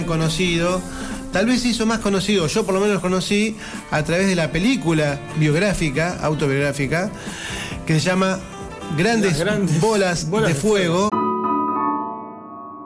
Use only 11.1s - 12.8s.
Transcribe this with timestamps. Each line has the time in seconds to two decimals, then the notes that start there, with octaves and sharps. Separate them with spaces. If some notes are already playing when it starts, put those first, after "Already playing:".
11.12 A2 F#3 B5 D#6
11.44 B5 D#6
11.68 D#6
11.75 A5 C#6